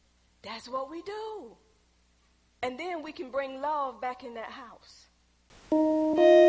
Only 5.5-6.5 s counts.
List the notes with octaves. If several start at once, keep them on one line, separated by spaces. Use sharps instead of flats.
D#4
F4 D#5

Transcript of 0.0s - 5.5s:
That's what we do. And then we can bring love back in that house.